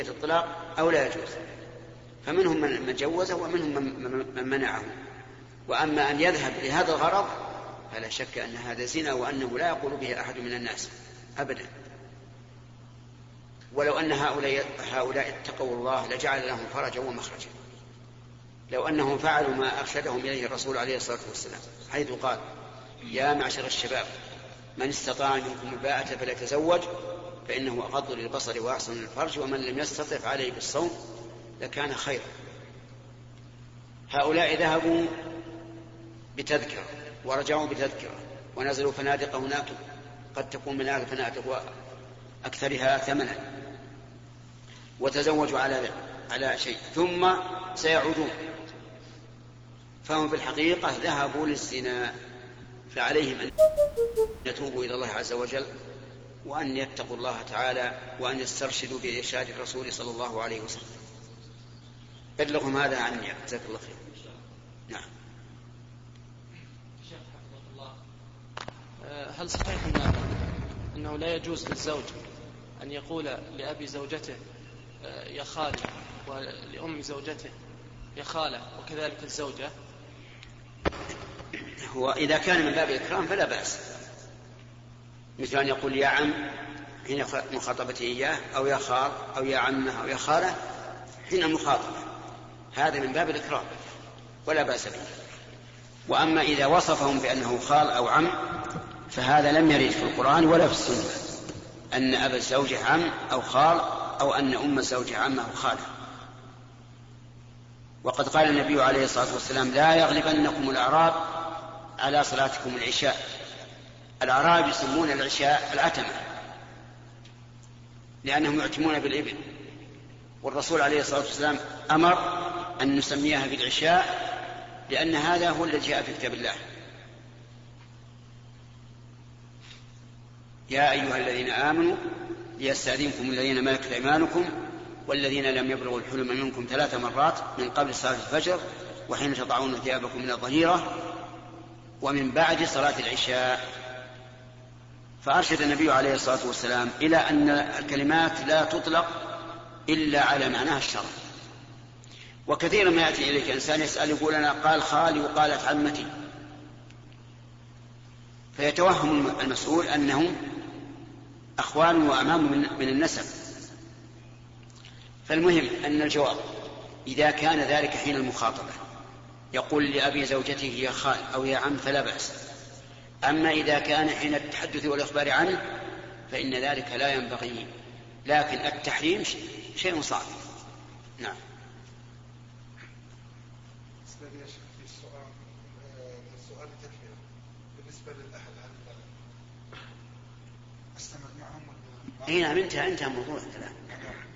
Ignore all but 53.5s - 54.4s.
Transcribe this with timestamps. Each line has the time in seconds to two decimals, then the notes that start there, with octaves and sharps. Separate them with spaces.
53.59 D#5
53.77 D5
53.97 A#4
54.16 A4